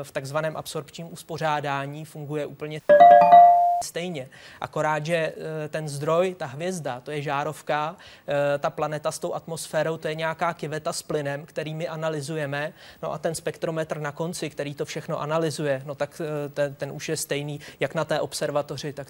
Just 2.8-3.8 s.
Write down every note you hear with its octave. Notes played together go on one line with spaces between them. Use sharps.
D5
F5
D5
A5
F5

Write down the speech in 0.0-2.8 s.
v takzvaném absorpčním uspořádání funguje úplně